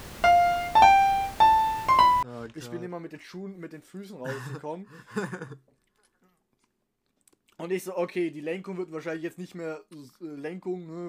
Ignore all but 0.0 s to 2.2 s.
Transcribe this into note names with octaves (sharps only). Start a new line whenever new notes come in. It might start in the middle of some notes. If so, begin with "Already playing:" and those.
F5
A5
G5
A5
C6
B5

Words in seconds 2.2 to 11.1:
Ja, ich bin immer mit den Schuhen, mit den Füßen rausgekommen. und ich so, okay, die Lenkung wird wahrscheinlich jetzt nicht mehr äh, Lenkung, ne?